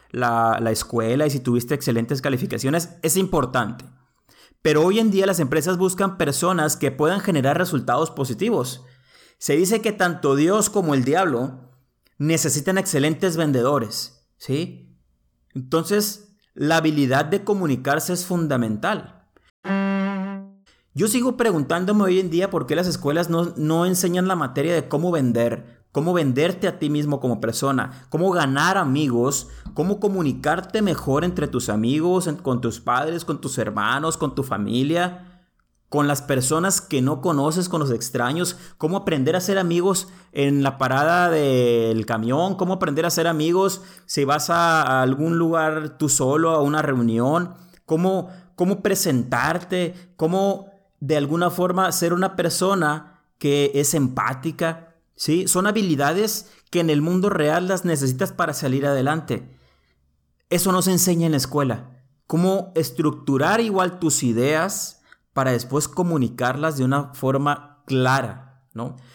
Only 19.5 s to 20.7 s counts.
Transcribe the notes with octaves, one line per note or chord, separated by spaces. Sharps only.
G3